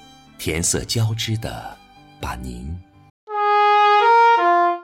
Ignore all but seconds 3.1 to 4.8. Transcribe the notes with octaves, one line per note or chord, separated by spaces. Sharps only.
G#4
A#4
F4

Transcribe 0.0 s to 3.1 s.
甜涩交织的，把您